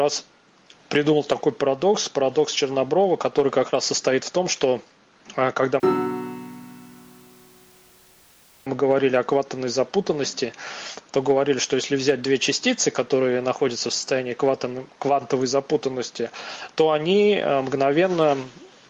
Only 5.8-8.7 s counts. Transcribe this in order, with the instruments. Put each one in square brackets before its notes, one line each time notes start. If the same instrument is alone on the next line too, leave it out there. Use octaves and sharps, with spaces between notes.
[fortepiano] B2 D3 F#3 E6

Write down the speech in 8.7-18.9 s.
мы говорили о квантовой запутанности, то говорили, что если взять две частицы, которые находятся в состоянии квантовой запутанности, то они э, мгновенно